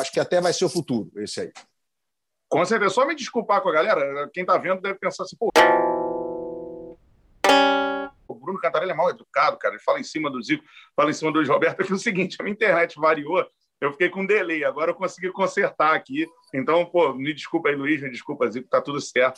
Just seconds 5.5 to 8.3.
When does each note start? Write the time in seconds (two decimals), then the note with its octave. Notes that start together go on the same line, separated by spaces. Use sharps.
5.56 B2 E3 F3
7.44 G3 C#4